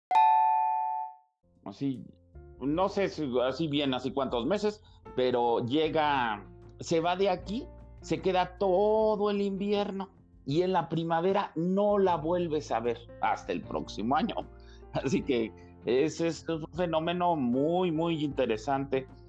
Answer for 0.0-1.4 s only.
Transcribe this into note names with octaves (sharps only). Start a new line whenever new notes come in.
F#5 A5